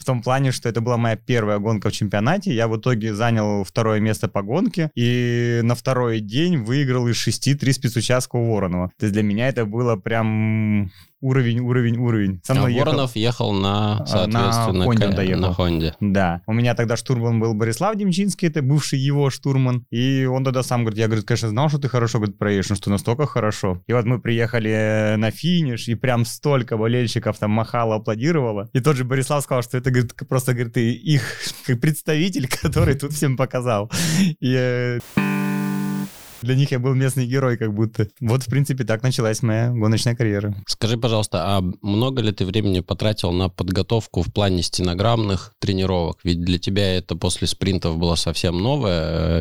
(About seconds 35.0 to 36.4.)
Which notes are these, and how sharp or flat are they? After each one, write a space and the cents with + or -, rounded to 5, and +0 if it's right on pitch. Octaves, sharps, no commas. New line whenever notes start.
D3 +0 G3 +0